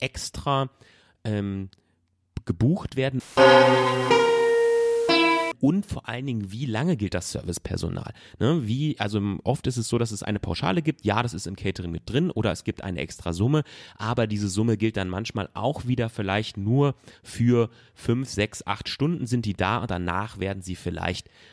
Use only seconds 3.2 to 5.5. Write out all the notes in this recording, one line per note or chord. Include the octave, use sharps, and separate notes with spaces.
B2
A#4
E4